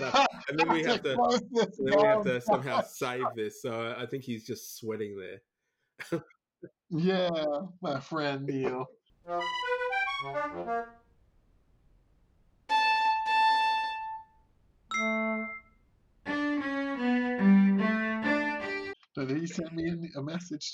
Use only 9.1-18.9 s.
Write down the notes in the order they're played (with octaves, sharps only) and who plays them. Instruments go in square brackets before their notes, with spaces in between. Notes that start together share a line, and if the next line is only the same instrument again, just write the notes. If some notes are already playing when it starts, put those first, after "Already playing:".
[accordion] F3
B5
B5
B4
B4
G5
C#6
C#3
D4
F2
A#3
[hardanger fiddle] A5
A5
[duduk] A3 [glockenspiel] E6 C7
[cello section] D4
C#4
B3
G3
A3
D4
G4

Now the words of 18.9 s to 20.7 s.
Did he sent me a message